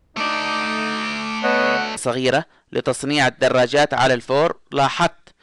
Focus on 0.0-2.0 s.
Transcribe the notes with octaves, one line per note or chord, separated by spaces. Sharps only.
A3 D#4 D5 D6
B3 C#5 D#5 F#5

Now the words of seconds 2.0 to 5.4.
صغيرة لتصنيع الدراجات على الفور. لاحظت